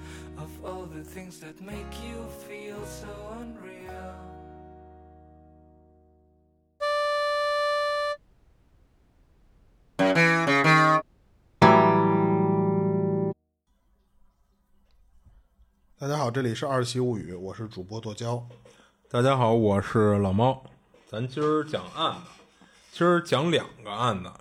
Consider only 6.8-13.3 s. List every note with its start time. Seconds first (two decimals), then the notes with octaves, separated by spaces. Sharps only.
6.81 D5
9.99 F#2
10.15 E3
10.47 C#3
10.64 D#3
11.62 A2 E3 F#3 G3